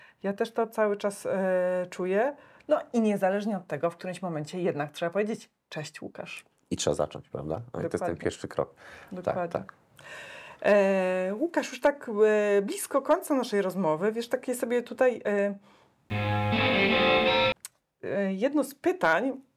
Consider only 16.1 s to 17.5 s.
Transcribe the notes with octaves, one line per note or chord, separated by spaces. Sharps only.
G#2
A3 C4
G3
A3 C5
C5 A#5